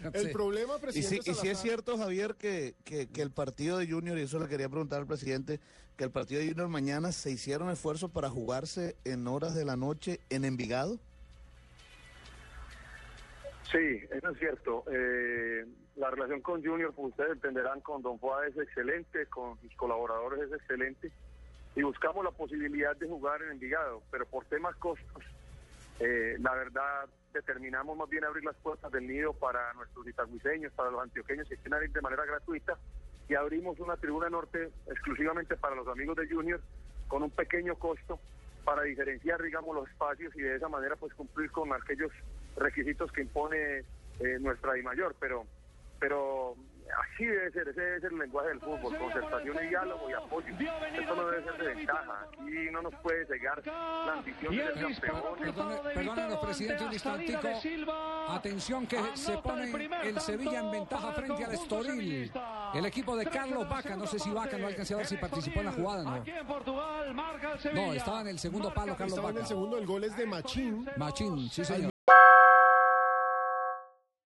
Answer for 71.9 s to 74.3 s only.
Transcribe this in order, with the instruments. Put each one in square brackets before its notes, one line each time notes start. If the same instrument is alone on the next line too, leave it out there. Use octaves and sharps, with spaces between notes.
[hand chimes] C5 F#5 C#6 E6 G6 G#6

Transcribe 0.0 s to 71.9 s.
El problema, Y presidente si, y si es cierto, Javier, que, que, que el partido de Junior, y eso le quería preguntar al presidente, que el partido de Junior mañana se hicieron esfuerzos para jugarse en horas de la noche en Envigado. Sí, eso es cierto. Eh, la relación con Junior, pues ustedes entenderán, con Don Juan es excelente, con sus colaboradores es excelente, y buscamos la posibilidad de jugar en Envigado, pero por temas costos, eh, la verdad determinamos más bien abrir las puertas del nido para nuestros itagüiseños, para los antioqueños que quieran ir de manera gratuita, y abrimos una tribuna norte exclusivamente para los amigos de Junior, con un pequeño costo para diferenciar, digamos, los espacios y de esa manera pues cumplir con aquellos requisitos que impone eh, nuestra I mayor, pero pero así debe ser, ese debe ser el lenguaje del fútbol, concertación y diálogo y apoyo. Esto no debe ser de ventaja, aquí no nos puede cegar la ambición Y de el ser disparo campeones. cruzado de Perdónenos, presidente, un instantico. Atención que Anota se pone el Sevilla en ventaja frente al Estoril. El equipo de Carlos Vaca, no sé si Vaca no alcancé a ver si participó en la jugada, ¿no? Aquí en Portugal marca el Sevilla. No, estaba en el segundo palo Carlos Estaba en Vaca. el segundo, el gol es de Machín. Machín, sí Al señor.